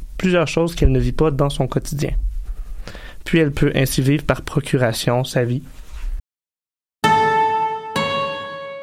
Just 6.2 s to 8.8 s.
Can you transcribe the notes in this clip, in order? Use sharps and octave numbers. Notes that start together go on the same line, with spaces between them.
A4
C#5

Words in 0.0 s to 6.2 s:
plusieurs choses qu'elle ne vit pas dans son quotidien. Puis elle peut ainsi vivre par procuration sa vie.